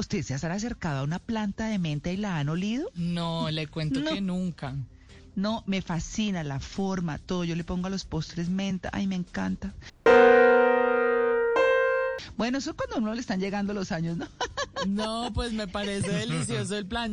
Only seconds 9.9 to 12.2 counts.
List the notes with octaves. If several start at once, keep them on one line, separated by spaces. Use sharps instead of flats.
B3 A#4 C5
C5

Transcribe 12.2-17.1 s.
Bueno, eso cuando a uno le están llegando los años, ¿no? No, pues me parece delicioso el plan.